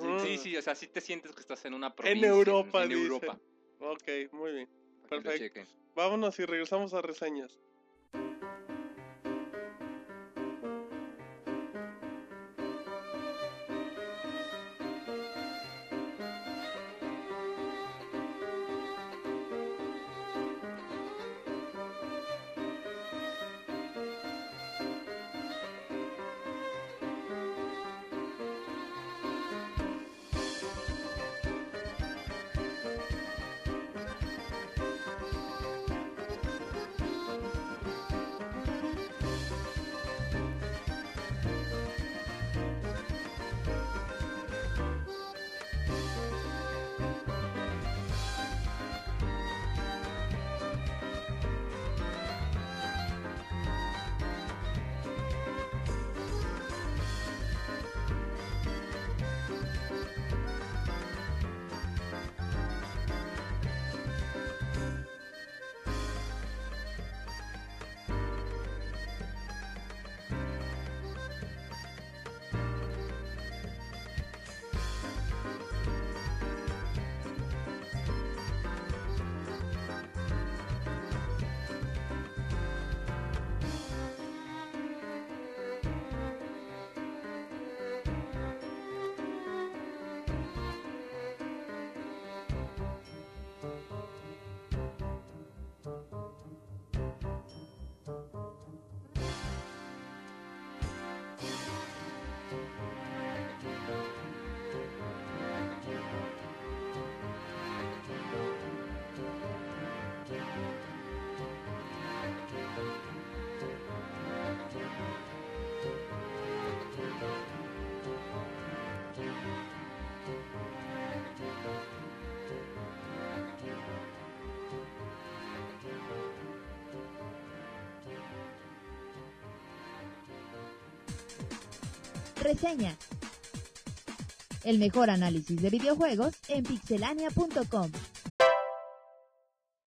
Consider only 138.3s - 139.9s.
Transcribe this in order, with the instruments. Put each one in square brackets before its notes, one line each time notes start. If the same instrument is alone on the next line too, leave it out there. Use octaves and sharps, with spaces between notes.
[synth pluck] C5 D5 E5 G5 B5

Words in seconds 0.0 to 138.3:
Sí, sí, o sea, sí te sientes que estás en una provincia. Europa, En, dice. Europa. ok, muy bien. Perfecto. Vámonos y regresamos a reseñas. El mejor análisis de videojuegos en pixelania.com.